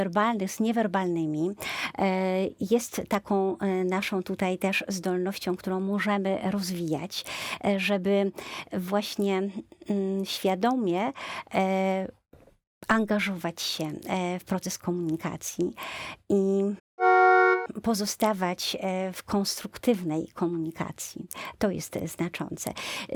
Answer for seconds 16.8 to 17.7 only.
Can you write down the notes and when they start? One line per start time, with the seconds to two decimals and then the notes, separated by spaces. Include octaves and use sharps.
17.01 F#4 A#4 F#5